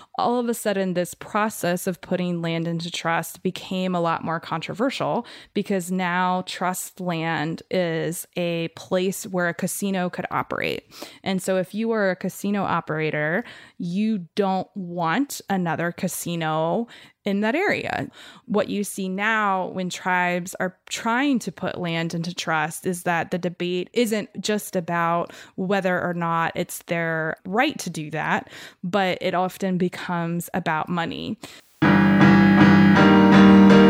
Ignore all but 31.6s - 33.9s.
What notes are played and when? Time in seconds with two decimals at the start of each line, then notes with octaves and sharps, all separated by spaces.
31.82 G1 G2 E3
32.20 G1 G2 E3
32.58 G1 G2 E3
32.95 G2 D#3 G3 A#3
33.32 G2 D#3 G3 A#3
33.69 D#3 G3 A#3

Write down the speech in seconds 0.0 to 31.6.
all of a sudden this process of putting land into trust became a lot more controversial because because now trust land is a place where a casino could operate. And so if you were a casino operator, you don't want another casino in that area. What you see now when tribes are trying to put land into trust is that the debate isn't just about whether or not it's their right to do that, but it often becomes about money.